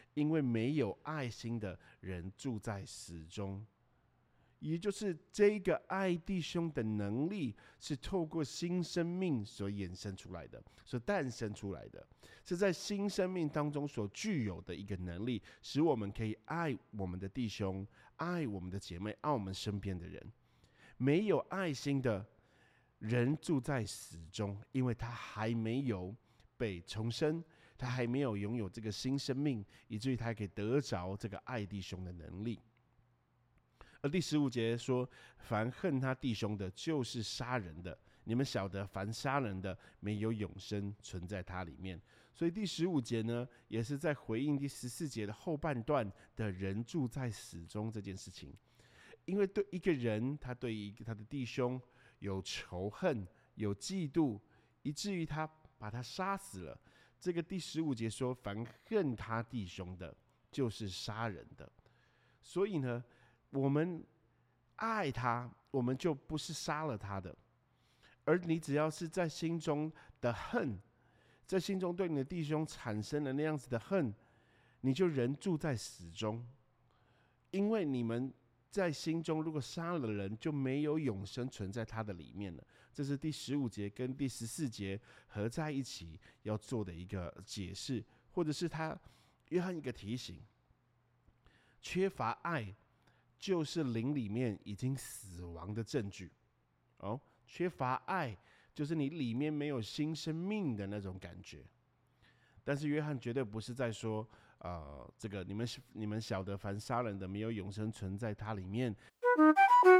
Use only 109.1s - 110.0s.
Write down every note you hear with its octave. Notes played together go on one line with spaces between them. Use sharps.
B4
D#4
G5
B5
F#4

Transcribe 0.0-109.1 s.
因为没有爱心的人住在死中，也就是这个爱弟兄的能力是透过新生命所衍生出来的，所诞生出来的，是在新生命当中所具有的一个能力，使我们可以爱我们的弟兄，爱我们的姐妹，爱我们身边的人。没有爱心的。人住在死中，因为他还没有被重生，他还没有拥有这个新生命，以至于他可以得着这个爱弟兄的能力。而第十五节说：“凡恨他弟兄的，就是杀人的。你们晓得，凡杀人的，没有永生存在他里面。”所以第十五节呢，也是在回应第十四节的后半段的人住在死中这件事情。因为对一个人，他对一个他的弟兄。有仇恨，有嫉妒，以至于他把他杀死了。这个第十五节说：“凡恨他弟兄的，就是杀人的。”所以呢，我们爱他，我们就不是杀了他的。而你只要是在心中的恨，在心中对你的弟兄产生了那样子的恨，你就人住在死中，因为你们。在心中，如果杀了人，就没有永生存在他的里面了。这是第十五节跟第十四节合在一起要做的一个解释，或者是他约翰一个提醒：缺乏爱就是灵里面已经死亡的证据。哦，缺乏爱就是你里面没有新生命的那种感觉。但是约翰绝对不是在说。呃，这个你们你们晓得，凡杀人的没有永生存在他里面